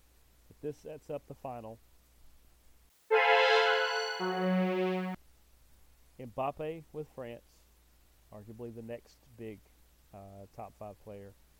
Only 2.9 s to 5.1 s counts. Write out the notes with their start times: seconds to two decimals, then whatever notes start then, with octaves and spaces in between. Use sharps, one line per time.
3.10 A4 C5 F5 G#5 B5
3.64 F#6
4.19 F#3